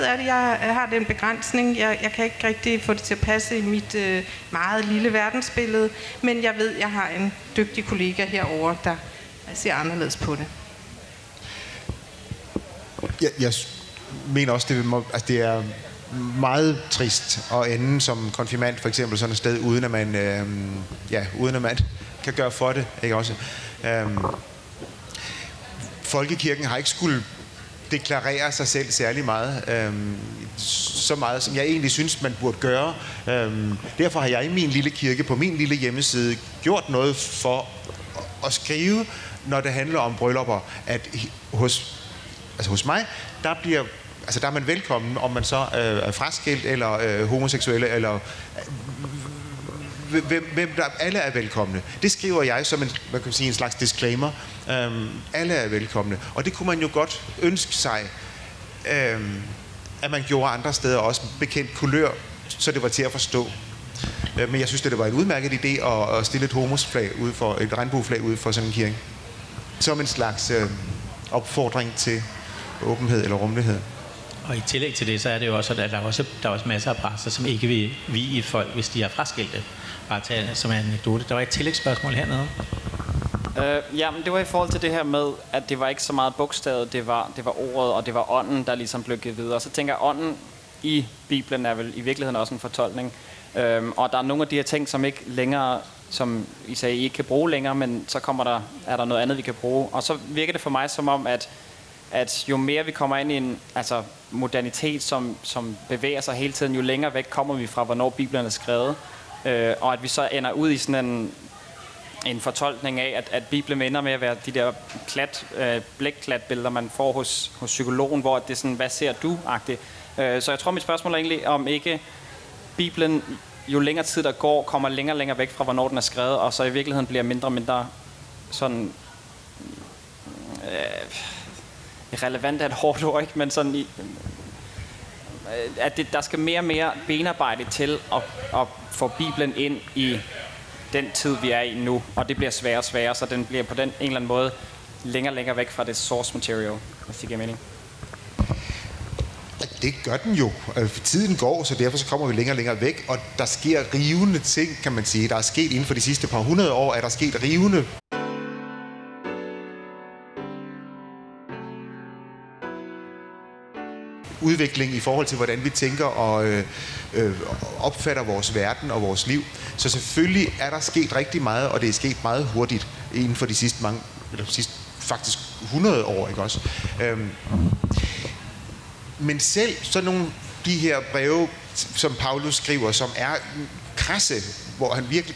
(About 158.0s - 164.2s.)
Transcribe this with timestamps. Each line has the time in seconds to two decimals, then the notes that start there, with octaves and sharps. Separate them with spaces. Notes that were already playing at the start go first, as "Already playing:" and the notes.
158.12 D3 A3 C4 F#4 B4
159.24 F#3 B3 D4 A4
160.37 D3 G3 C4
161.49 C3 F#3 A3
162.62 F#3 B3 E4 B4
163.74 A3 D4 F#4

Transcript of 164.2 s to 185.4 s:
udvikling i forhold til, hvordan vi tænker og øh, øh, opfatter vores verden og vores liv. Så selvfølgelig er der sket rigtig meget, og det er sket meget hurtigt inden for de sidste mange, eller sidste faktisk 100 år, ikke også? Øhm, men selv sådan nogle de her breve, som Paulus skriver, som er krasse, hvor han virkelig